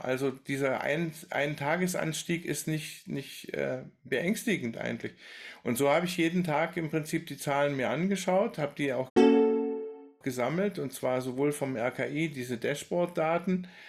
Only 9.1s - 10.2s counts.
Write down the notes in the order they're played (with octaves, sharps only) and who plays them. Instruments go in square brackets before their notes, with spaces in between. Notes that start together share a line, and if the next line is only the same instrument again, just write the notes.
[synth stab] A#3 C#4 F#4 A4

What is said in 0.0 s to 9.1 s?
Also dieser ein, ein Tagesanstieg ist nicht, nicht äh, beängstigend eigentlich. Und so habe ich jeden Tag im Prinzip die Zahlen mir angeschaut, habe die auch